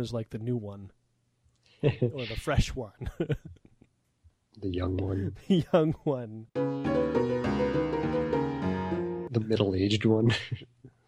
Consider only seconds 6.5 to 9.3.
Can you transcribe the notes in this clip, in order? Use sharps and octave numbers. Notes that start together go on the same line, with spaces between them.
C#3 B4
D#2 C#5
B4
B2 A#4
B4
C#2
B4
D#3 B4
A#4
D#2
B4
C#3 A#4
F#2
F3